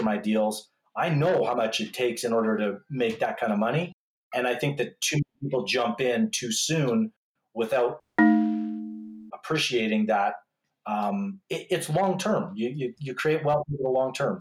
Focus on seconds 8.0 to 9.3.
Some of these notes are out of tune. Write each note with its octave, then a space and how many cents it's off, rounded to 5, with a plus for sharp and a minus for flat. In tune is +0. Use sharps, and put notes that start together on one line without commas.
A3 +0 D#4 +0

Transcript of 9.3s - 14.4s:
appreciating that um, it, it's long term. You, you, you create wealth for the long term.